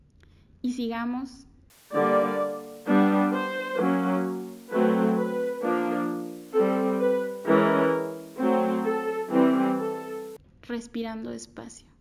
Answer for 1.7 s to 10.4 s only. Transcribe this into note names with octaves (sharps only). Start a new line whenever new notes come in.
D3 G3 A#3 D5
G3 B3 D4
C5
F#3 A#3 C#4
F#3 A3 C4 B4
B4
F3 A#3 D4
G3 C4 A4
B4
E3 G#3 C#4 A#4
F#3 A3 C4
A4
E3 G3 C4
A4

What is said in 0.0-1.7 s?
y sigamos